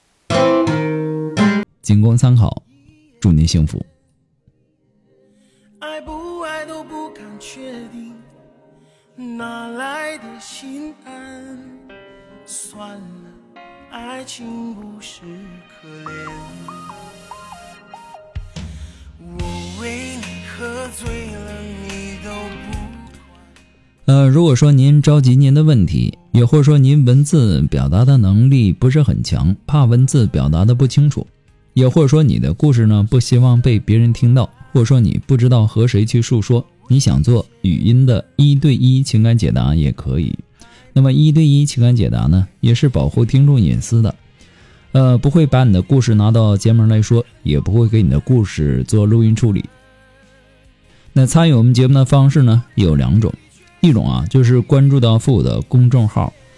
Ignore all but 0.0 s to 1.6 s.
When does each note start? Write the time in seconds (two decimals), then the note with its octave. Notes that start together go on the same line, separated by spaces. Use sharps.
0.30 E3 C4
0.67 D#3
1.37 G3 G#3